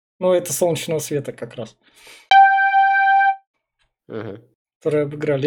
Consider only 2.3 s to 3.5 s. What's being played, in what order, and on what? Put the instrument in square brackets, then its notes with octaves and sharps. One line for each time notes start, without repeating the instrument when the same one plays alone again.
[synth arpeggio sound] G5